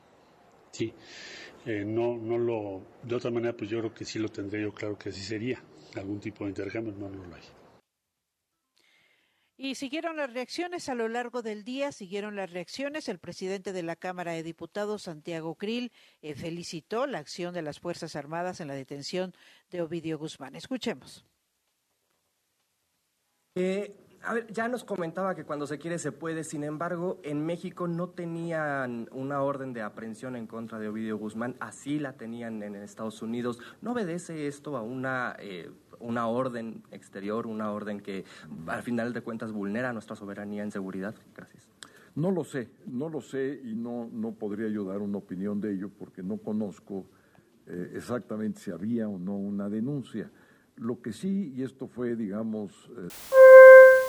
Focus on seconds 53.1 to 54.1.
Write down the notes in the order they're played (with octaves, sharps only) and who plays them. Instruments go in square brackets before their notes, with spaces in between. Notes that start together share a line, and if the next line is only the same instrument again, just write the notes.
[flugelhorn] C5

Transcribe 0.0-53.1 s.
Sí, eh, no, no lo, de otra manera, pues yo creo que sí lo tendría yo claro que así sería. Algún tipo de intercambio, no lo hay. Y siguieron las reacciones a lo largo del día, siguieron las reacciones. El presidente de la Cámara de Diputados, Santiago Krill, eh, felicitó la acción de las Fuerzas Armadas en la detención de Ovidio Guzmán. Escuchemos. Eh, a ver, ya nos comentaba que cuando se quiere se puede, sin embargo, en México no tenían una orden de aprehensión en contra de Ovidio Guzmán, así la tenían en Estados Unidos. ¿No obedece esto a una, eh, una orden exterior, una orden que al final de cuentas vulnera nuestra soberanía en seguridad? Gracias. No lo sé, no lo sé y no, no podría yo dar una opinión de ello porque no conozco eh, exactamente si había o no una denuncia. Lo que sí, y esto fue, digamos, eh,